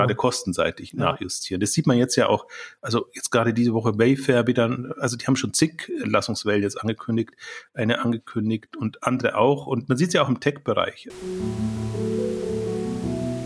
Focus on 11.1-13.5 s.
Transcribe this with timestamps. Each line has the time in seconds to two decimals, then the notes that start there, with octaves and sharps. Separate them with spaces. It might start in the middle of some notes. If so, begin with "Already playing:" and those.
Already playing: F#4
11.21 F#3
11.39 A2
11.57 A2
11.76 A2
11.93 F#3 A4
12.12 F#3
12.18 B4
12.30 F#3
12.43 A4
12.48 A2
12.66 F#3 F#4
12.85 B2
13.03 B2 E4
13.21 B2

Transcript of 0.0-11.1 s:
gerade kostenseitig ja. nachjustieren. Das sieht man jetzt ja auch, also jetzt gerade diese Woche Wayfair wieder, also die haben schon zig Lassungswellen jetzt angekündigt, eine angekündigt und andere auch. Und man sieht es ja auch im Tech-Bereich.